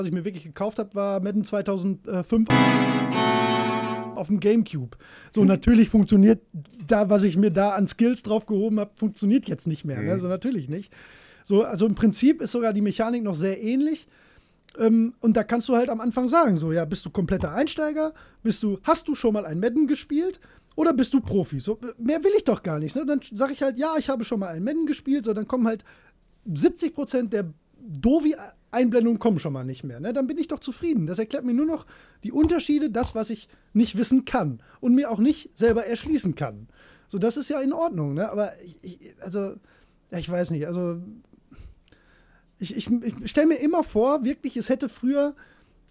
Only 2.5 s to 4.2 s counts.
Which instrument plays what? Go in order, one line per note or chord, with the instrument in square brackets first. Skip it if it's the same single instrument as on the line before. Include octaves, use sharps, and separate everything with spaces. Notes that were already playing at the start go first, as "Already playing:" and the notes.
Already playing: [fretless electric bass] C3 [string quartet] D#3 G3 B3 E4 G#4
[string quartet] A#2 F#3 A3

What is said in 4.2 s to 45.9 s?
auf dem GameCube. So, natürlich funktioniert da, was ich mir da an Skills drauf gehoben habe, funktioniert jetzt nicht mehr. Ne? So, natürlich nicht. So, also im Prinzip ist sogar die Mechanik noch sehr ähnlich. Ähm, und da kannst du halt am Anfang sagen, so, ja, bist du kompletter Einsteiger? Bist du, hast du schon mal ein Madden gespielt? Oder bist du Profi? So, äh, mehr will ich doch gar nicht. Ne? Dann sage ich halt, ja, ich habe schon mal ein Madden gespielt. So, dann kommen halt 70 Prozent der Dovi-Einblendungen kommen schon mal nicht mehr. Ne? Dann bin ich doch zufrieden. Das erklärt mir nur noch die Unterschiede, das, was ich nicht wissen kann und mir auch nicht selber erschließen kann. So, das ist ja in Ordnung. Ne? Aber ich, ich, also, ich weiß nicht. Also, ich, ich, ich stelle mir immer vor, wirklich, es hätte früher,